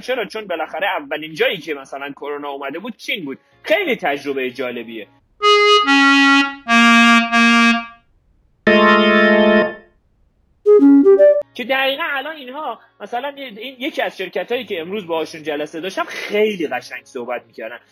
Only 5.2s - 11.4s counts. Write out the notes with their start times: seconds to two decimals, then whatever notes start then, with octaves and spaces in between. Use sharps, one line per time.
5.42 G#4
5.86 C#4
6.68 A#3
7.32 A#3
8.67 G#3 A3 F4 A4 D#5
10.66 G#4
10.80 C#4
11.04 G4
11.18 D5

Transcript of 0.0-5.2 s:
چرا؟ چون بالاخره اولین جایی که مثلا کرونا اومده بود چین بود. خیلی تجربه جالبیه.